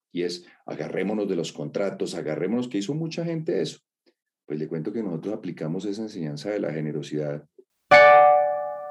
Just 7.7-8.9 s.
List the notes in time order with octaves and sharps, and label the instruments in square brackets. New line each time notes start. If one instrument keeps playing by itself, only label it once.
[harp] D5 F#5 G#5 D6 A6 C#7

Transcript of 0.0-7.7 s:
Y es, agarrémonos de los contratos, agarrémonos, que hizo mucha gente eso. Pues le cuento que nosotros aplicamos esa enseñanza de la generosidad